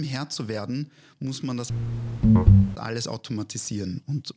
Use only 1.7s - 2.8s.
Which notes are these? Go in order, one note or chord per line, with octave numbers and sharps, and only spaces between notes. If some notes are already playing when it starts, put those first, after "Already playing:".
Already playing: A#2
A2
F#2
G2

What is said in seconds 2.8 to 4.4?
alles automatisieren. Und